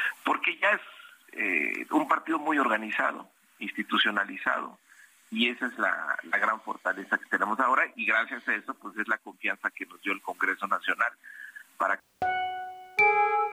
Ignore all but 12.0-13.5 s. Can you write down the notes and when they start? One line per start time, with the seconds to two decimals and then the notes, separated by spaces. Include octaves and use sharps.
12.22 F#5
12.99 G#4 A4 G#5 E6 D7